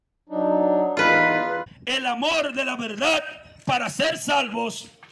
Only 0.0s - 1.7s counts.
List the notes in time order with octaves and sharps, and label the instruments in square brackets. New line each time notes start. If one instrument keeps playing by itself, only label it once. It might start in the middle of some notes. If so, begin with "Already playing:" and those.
[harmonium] F#3 D4 D#4
[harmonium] E2 D#4 [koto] F4 B4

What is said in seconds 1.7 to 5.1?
el amor de la verdad para ser salvos.